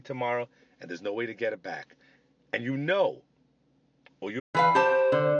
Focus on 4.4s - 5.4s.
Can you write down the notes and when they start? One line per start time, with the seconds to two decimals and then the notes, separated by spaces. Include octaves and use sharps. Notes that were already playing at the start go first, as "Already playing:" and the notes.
4.55 E3 B4 F5
4.75 G4 C5 A5
5.12 D3